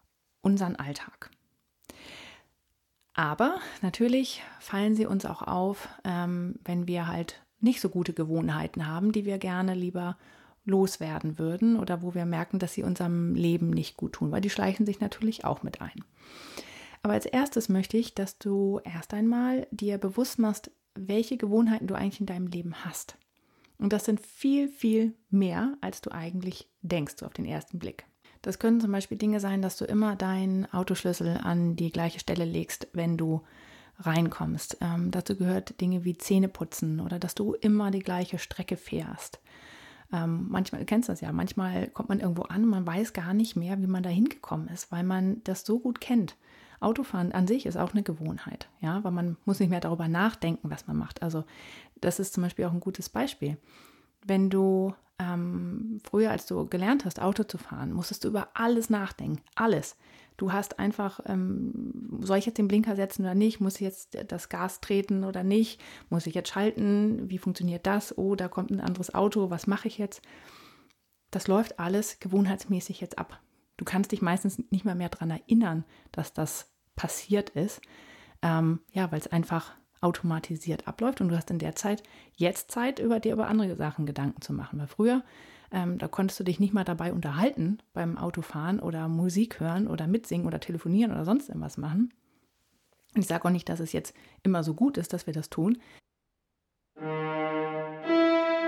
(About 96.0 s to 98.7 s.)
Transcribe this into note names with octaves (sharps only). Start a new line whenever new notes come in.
D#3
E4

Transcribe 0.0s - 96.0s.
unseren Alltag. Aber natürlich fallen sie uns auch auf, ähm, wenn wir halt nicht so gute Gewohnheiten haben, die wir gerne lieber loswerden würden oder wo wir merken, dass sie unserem Leben nicht gut tun, weil die schleichen sich natürlich auch mit ein. Aber als erstes möchte ich, dass du erst einmal dir bewusst machst, welche Gewohnheiten du eigentlich in deinem Leben hast. Und das sind viel, viel mehr, als du eigentlich denkst, so auf den ersten Blick. Das können zum Beispiel Dinge sein, dass du immer deinen Autoschlüssel an die gleiche Stelle legst, wenn du reinkommst. Ähm, dazu gehört Dinge wie Zähneputzen oder dass du immer die gleiche Strecke fährst. Ähm, manchmal, du kennst das ja, manchmal kommt man irgendwo an und man weiß gar nicht mehr, wie man da hingekommen ist, weil man das so gut kennt. Autofahren an sich ist auch eine Gewohnheit, ja, weil man muss nicht mehr darüber nachdenken, was man macht. Also das ist zum Beispiel auch ein gutes Beispiel. Wenn du ähm, früher, als du gelernt hast, Auto zu fahren, musstest du über alles nachdenken. Alles. Du hast einfach, ähm, soll ich jetzt den Blinker setzen oder nicht? Muss ich jetzt das Gas treten oder nicht? Muss ich jetzt schalten? Wie funktioniert das? Oh, da kommt ein anderes Auto. Was mache ich jetzt? Das läuft alles gewohnheitsmäßig jetzt ab. Du kannst dich meistens nicht mal mehr daran erinnern, dass das passiert ist. Ähm, ja, weil es einfach automatisiert abläuft und du hast in der Zeit jetzt Zeit, über dir über andere Sachen Gedanken zu machen. Weil früher, ähm, da konntest du dich nicht mal dabei unterhalten beim Autofahren oder Musik hören oder mitsingen oder telefonieren oder sonst irgendwas machen. Und ich sage auch nicht, dass es jetzt immer so gut ist, dass wir das tun,